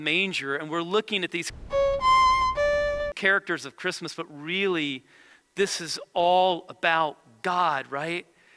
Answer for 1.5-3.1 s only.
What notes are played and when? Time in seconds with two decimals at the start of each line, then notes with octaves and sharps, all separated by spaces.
1.71 C#5
2.02 C6
2.56 D5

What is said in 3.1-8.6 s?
characters of Christmas, but really, this is all about God, right?